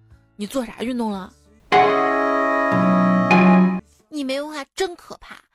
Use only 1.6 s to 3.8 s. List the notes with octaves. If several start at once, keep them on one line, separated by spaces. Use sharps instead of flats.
C#4 E4 G#4 D#5 F#5 C6
B1
F#3 F4 G#5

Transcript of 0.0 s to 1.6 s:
你做啥运动了？